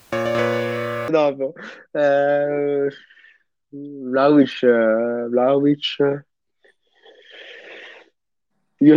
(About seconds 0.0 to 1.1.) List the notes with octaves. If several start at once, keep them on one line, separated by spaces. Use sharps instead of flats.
A#2 C#5
D5
A#2 B4 C#5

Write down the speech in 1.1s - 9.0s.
dopo. Eh... Vlaovic, Vlaovic. Io